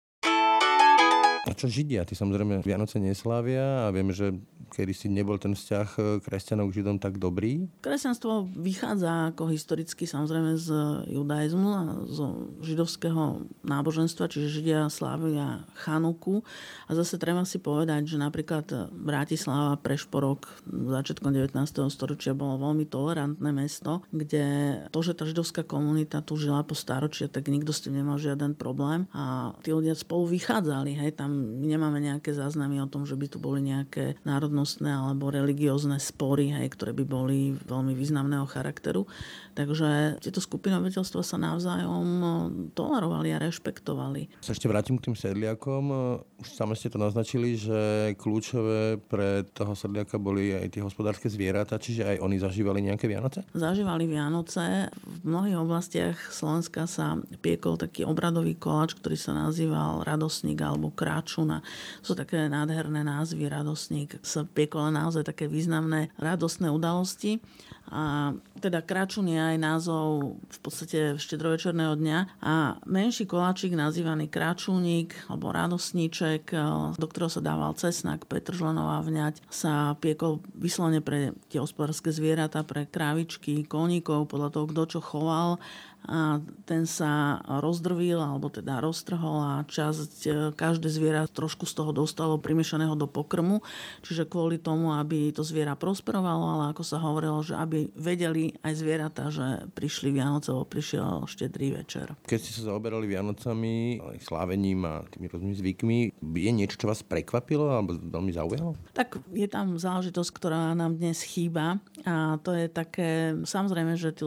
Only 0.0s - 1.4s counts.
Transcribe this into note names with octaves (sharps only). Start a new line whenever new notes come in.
A3 E4 A4
D4 F#4 A4 F#5
G#5
B3 E4 G#4 G#5
A5
G#5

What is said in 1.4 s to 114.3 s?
A čo Židia? Tí samozrejme Vianoce neslávia a vieme, že kedy si nebol ten vzťah kresťanov k Židom tak dobrý? Kresťanstvo vychádza ako historicky samozrejme z judaizmu a zo židovského náboženstva, čiže Židia slávia Chanuku. A zase treba si povedať, že napríklad Bratislava Prešporok začiatkom 19. storočia bolo veľmi tolerantné mesto, kde to, že tá židovská komunita tu žila po staročia, tak nikto s tým nemal žiaden problém a tí ľudia spolu vychádzali. Hej, tam nemáme nejaké záznamy o tom, že by tu boli nejaké národnostné alebo religiózne spory, hej, ktoré by boli veľmi významného charakteru. Takže tieto skupiny obyvateľstva sa navzájom e, tolerovali a rešpektovali. Sa ešte vrátim k tým sedliakom. E, už sami ste to naznačili, že kľúčové pre toho sedliaka boli aj tie hospodárske zvieratá, čiže aj oni zažívali nejaké Vianoce? Zažívali Vianoce. V mnohých oblastiach Slovenska sa piekol taký obradový koláč, ktorý sa nazýval radosník alebo kráčuna. Sú také nádherné názvy. Radosník sa piekol naozaj také významné radostné udalosti. A teda kráčun je aj názov v podstate štedrovečerného dňa a menší koláčik nazývaný kráčulník alebo radosníček, e, do ktorého sa dával cesnak, petržlenová vňať, sa piekol vyslovene pre tie hospodárske zvieratá, pre krávičky, koníkov, podľa toho, kto čo choval a ten sa rozdrvil alebo teda roztrhol a časť, e, každé zviera trošku z toho dostalo primiešaného do pokrmu, čiže kvôli tomu, aby to zviera prosperovalo, ale ako sa hovorilo, že aby vedeli aj zvieratá, že prišli Vianoce, alebo prišiel štedrý večer. Keď ste sa zaoberali Vianocami, slávením a tými rôznymi zvykmi, je niečo, čo vás prekvapilo alebo veľmi zaujalo? Tak je tam záležitosť, ktorá nám dnes chýba a to je také, samozrejme, že tí